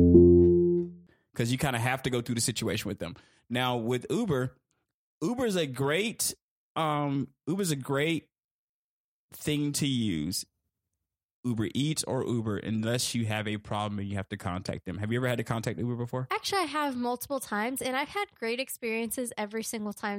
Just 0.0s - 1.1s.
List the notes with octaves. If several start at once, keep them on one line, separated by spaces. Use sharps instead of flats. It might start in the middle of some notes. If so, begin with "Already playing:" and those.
Already playing: F2
F3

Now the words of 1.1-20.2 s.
because you kind of have to go through the situation with them. Now with Uber, Uber is a great, um, Uber's a great thing to use Uber Eats or Uber unless you have a problem and you have to contact them. Have you ever had to contact Uber before? Actually, I have multiple times, and I've had great experiences every single time.